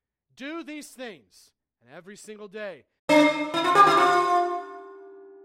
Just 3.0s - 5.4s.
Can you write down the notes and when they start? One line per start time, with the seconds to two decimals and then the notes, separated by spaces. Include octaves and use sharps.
3.09 D4
3.54 E4
3.64 F4
3.75 G4
3.87 E4
3.97 F4